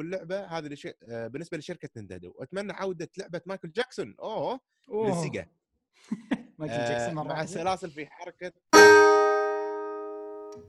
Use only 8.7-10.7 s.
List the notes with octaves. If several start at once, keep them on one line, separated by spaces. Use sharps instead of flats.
D#4 G#4 A4 D#5 G5